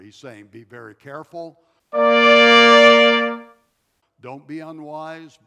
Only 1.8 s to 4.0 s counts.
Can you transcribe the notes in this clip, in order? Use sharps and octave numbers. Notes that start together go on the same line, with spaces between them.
A#3 D5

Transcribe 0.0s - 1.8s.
He's saying, Be very careful